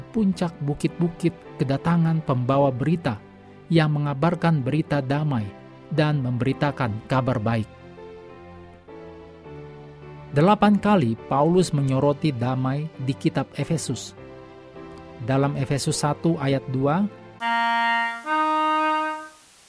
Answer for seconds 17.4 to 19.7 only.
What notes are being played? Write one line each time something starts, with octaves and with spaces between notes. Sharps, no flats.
A#3
D#4